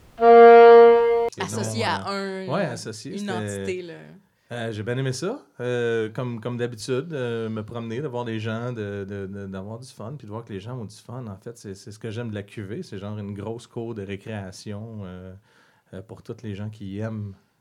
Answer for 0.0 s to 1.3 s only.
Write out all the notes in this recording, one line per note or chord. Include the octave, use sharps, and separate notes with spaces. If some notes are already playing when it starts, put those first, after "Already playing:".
A#3 F5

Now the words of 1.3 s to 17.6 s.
Non, Associé à un. Ouais, associé. Une entité, là. Euh, j'ai bien aimé ça. Euh, comme comme d'habitude, euh, me promener, de voir des gens, de- de- de- d'avoir du fun, puis de voir que les gens ont du fun. En fait, c'est ce que j'aime de la cuvée. C'est genre une grosse cour de récréation pour tous les gens qui aiment